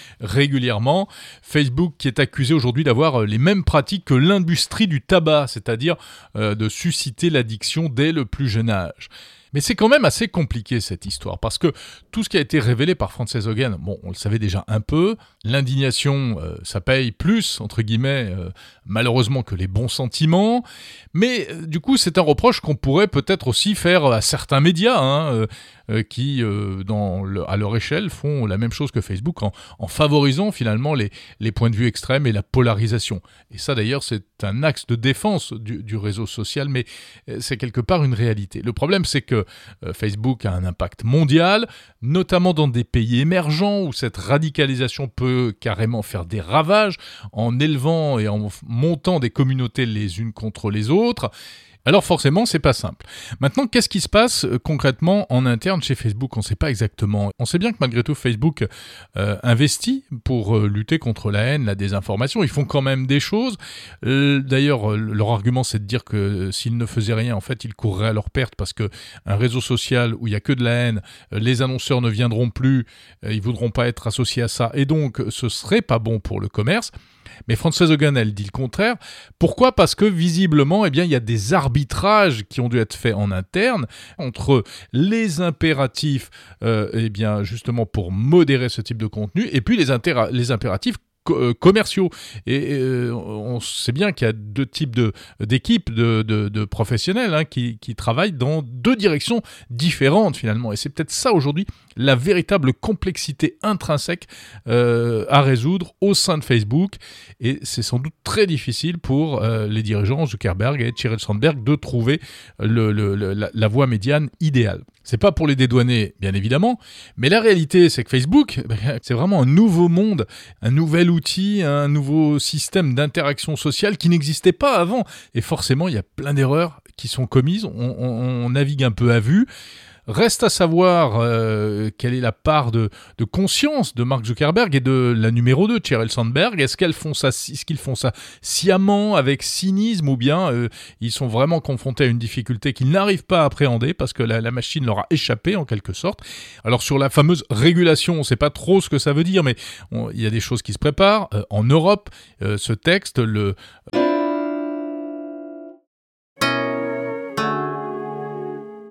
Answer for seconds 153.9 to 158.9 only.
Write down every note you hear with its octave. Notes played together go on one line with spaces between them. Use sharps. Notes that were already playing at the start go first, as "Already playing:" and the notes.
C4 D4 E4 F4
B2 C#4 E4 A#4 C#5 D#5
D3 A3 F#4 G#4 G#5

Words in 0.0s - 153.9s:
régulièrement. Facebook qui est accusé aujourd'hui d'avoir euh, les mêmes pratiques que l'industrie du tabac, c'est-à-dire euh, de susciter l'addiction dès le plus jeune âge. Mais c'est quand même assez compliqué cette histoire, parce que tout ce qui a été révélé par Frances Hogan, bon, on le savait déjà un peu, l'indignation, euh, ça paye plus, entre guillemets, euh, malheureusement que les bons sentiments, mais euh, du coup c'est un reproche qu'on pourrait peut-être aussi faire à certains médias, hein, qui, dans à leur échelle, font la même chose que Facebook en, favorisant finalement les, points de vue extrêmes et la polarisation. Et ça d'ailleurs c'est un axe de défense du, réseau social, mais c'est quelque part une réalité. Le problème c'est que euh, Facebook a un impact mondial, notamment dans des pays émergents où cette radicalisation peut carrément faire des ravages en élevant et en montant des communautés les unes contre les autres. Alors forcément, c'est pas simple. Maintenant, qu'est-ce qui se passe euh, concrètement en interne chez Facebook? On ne sait pas exactement. On sait bien que malgré tout, Facebook euh, investit pour euh, lutter contre la haine, la désinformation. Ils font quand même des choses. D'ailleurs, leur argument, c'est de dire que s'ils ne faisaient rien, en fait, ils courraient à leur perte parce que un réseau social où il y a que de la haine, les annonceurs ne viendront plus, ils voudront pas être associés à ça, et donc ce serait pas bon pour le commerce. Mais Frances Hogan, elle dit le contraire. Pourquoi? Parce que visiblement, eh bien, il y a des qui ont dû être faits en interne entre les impératifs, euh, eh bien, justement pour modérer ce type de contenu, et puis les, les impératifs euh, commerciaux. Et euh, on sait bien qu'il y a deux types de, d'équipes de, de, professionnels hein, qui, qui, travaillent dans deux directions différentes finalement. Et c'est peut-être ça aujourd'hui la véritable complexité intrinsèque euh, à résoudre au sein de Facebook. Et c'est sans doute très difficile pour les dirigeants Zuckerberg et Sheryl Sandberg de trouver le, le, la, voie médiane idéale. C'est pas pour les dédouaner, bien évidemment, mais la réalité, c'est que Facebook, eh ben, c'est vraiment un nouveau monde, un nouvel un nouveau système d'interaction sociale qui n'existait pas avant. Et forcément, il y a plein d'erreurs qui sont commises. on navigue un peu à vue. Reste à savoir euh, quelle est la part de, conscience de Mark Zuckerberg et de la numéro 2, Sheryl Sandberg. Est-ce qu'elles font ça, qu'ils font ça sciemment, avec cynisme, ou bien euh, ils sont vraiment confrontés à une difficulté qu'ils n'arrivent pas à appréhender parce que la, machine leur a échappé en quelque sorte? Alors sur la fameuse régulation, on ne sait pas trop ce que ça veut dire, mais il y a des choses qui se préparent. Euh, en Europe, ce texte, le